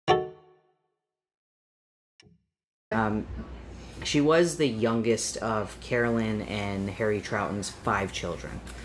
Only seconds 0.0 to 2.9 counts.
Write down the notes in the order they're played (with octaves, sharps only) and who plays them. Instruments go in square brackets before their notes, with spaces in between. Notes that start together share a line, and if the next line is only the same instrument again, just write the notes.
[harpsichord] D#3 F#4 A4